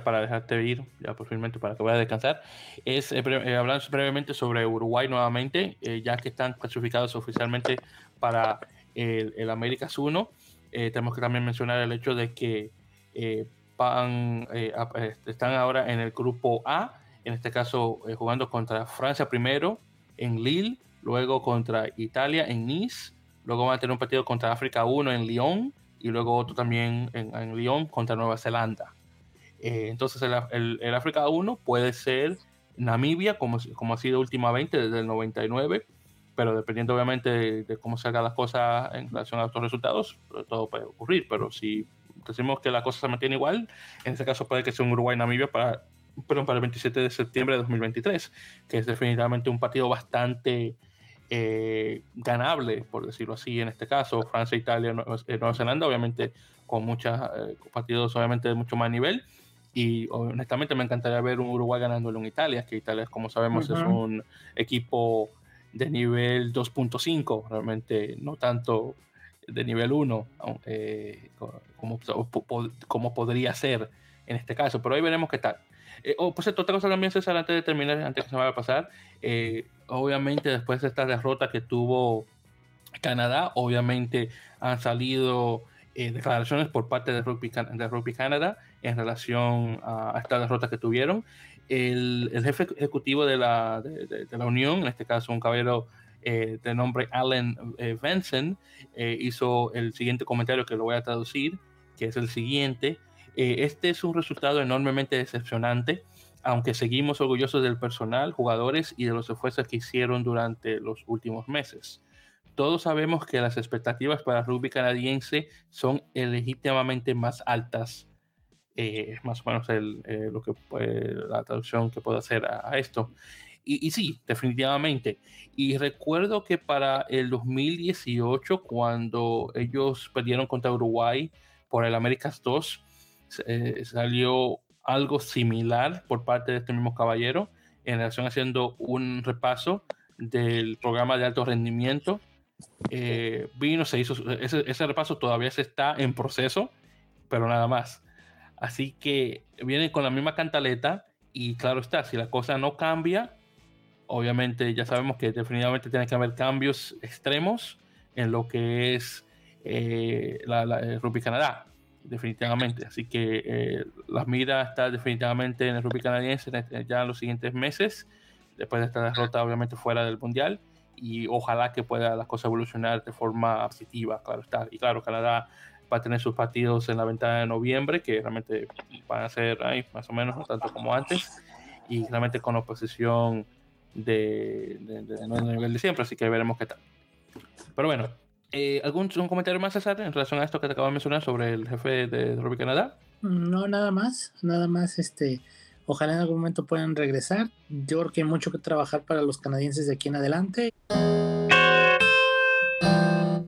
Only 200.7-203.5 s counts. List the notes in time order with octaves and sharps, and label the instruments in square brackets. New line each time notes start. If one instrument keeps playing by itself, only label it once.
[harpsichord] E2 G#3
[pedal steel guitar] F#4 C5 C#5
[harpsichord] A4 [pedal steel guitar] C5
[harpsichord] E3 F3 G3